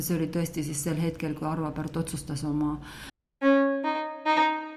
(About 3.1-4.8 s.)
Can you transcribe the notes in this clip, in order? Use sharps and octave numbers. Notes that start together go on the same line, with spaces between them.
C#4
D#4
D#4